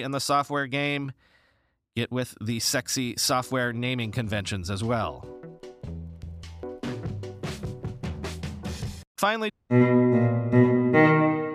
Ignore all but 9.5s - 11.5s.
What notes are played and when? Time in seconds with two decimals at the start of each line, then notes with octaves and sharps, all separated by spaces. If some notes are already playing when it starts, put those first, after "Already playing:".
9.71 B2
10.12 A#2
10.53 B2
10.94 D#3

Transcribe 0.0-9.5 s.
in the software game, get with the sexy software naming conventions as well. Finally,